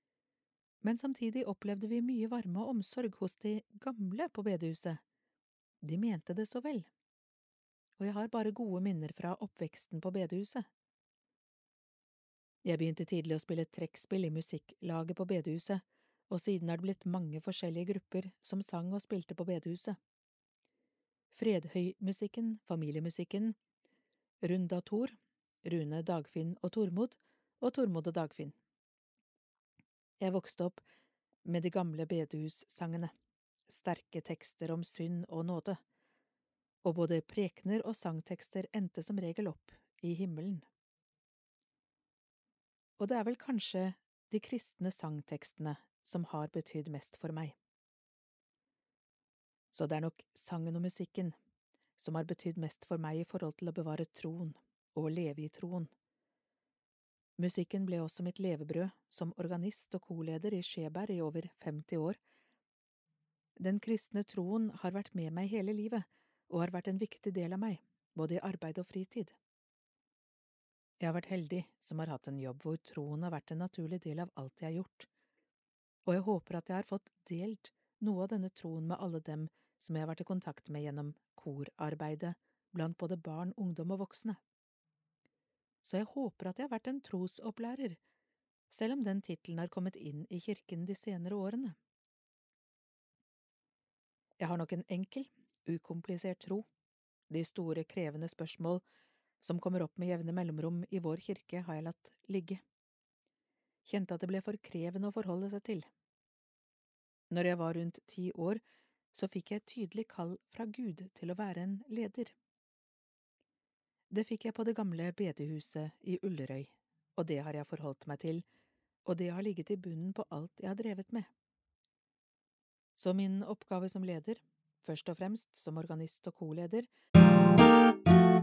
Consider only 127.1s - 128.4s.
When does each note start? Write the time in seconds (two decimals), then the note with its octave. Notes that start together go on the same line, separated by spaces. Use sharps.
127.14 A#2 D#3 F3 G3 G#3
127.58 A#3 D#4 G4 A4 A#4
128.06 F3 A3 F#4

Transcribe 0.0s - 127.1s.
Men samtidig opplevde vi mye varme og omsorg hos de gamle på bedehuset. De mente det så vel. Og jeg har bare gode minner fra oppveksten på bedehuset. Jeg begynte tidlig å spille trekkspill i musikklaget på bedehuset, og siden er det blitt mange forskjellige grupper som sang og spilte på bedehuset. Fredhøymusikken, familiemusikken, Runda Tor, Rune Dagfinn og Tormod, og Tormod og Dagfinn. Jeg vokste opp med de gamle bedehussangene, sterke tekster om synd og nåde, og både prekener og sangtekster endte som regel opp i himmelen. Og det er vel kanskje de kristne sangtekstene som har betydd mest for meg. Så det er nok sangen og musikken som har betydd mest for meg i forhold til å bevare troen og leve i troen. Musikken ble også mitt levebrød som organist og korleder i Skjeberg i over 50 år. Den kristne troen har vært med meg hele livet og har vært en viktig del av meg, både i arbeid og fritid. Jeg har vært heldig som har hatt en jobb hvor troen har vært en naturlig del av alt jeg har gjort og jeg håper at jeg har fått delt noe av denne troen med alle dem som jeg har vært i kontakt med gjennom korarbeidet blant både barn, ungdom og voksne. Så jeg håper at jeg har vært en trosopplærer, selv om den tittelen har kommet inn i kirken de senere årene. Jeg har nok en enkel, ukomplisert tro. De store, krevende spørsmål som kommer opp med jevne mellomrom i vår kirke, har jeg latt ligge. Kjente at det ble for krevende å forholde seg til. Når jeg var rundt ti år, så fikk jeg et tydelig kall fra Gud til å være en leder. Det fikk jeg på det gamle bedehuset i Ullerøy, og det har jeg forholdt meg til, og det har ligget i bunnen på alt jeg har drevet med. Så min oppgave som leder, først og fremst som organist og korleder,